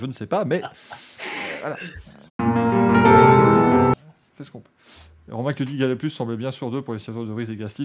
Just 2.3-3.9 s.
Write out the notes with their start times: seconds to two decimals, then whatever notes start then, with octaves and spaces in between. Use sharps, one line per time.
2.39 A#2
2.56 A#3
2.72 G3
2.89 A#2
2.95 A#4
3.05 C3 A4
3.22 G#3
3.38 E3
3.55 B3
3.72 C3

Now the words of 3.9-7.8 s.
Fais ce qu'on peut. Et Romain que dit Gallet Plus semble bien sûr d'eux pour les situations de Riz et Gasly.